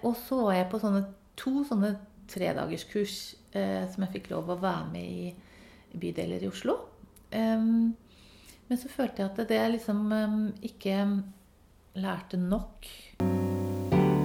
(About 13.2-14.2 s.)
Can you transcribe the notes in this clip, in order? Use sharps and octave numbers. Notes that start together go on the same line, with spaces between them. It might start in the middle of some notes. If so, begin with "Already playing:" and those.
Already playing: G2 F#3 C4
D2 D3 F#3 B3 G4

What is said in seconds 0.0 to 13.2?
Og så var jeg på sånne, to sånne tredagerskurs eh, som jeg fikk lov å være med i bydeler i Oslo. Men så følte jeg at det jeg liksom ikke lærte nok.